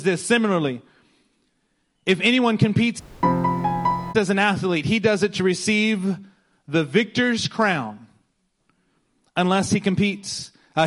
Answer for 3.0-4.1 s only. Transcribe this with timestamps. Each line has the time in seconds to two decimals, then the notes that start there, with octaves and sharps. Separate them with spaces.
3.23 C3 F3 B5
3.44 B5
3.64 G#5
3.85 B5